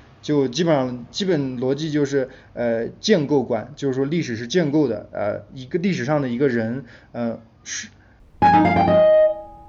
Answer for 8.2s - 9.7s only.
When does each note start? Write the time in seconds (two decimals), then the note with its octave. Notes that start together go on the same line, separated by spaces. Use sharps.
8.42 G#5
8.53 D#4
8.65 F5
8.76 G5
8.87 D#5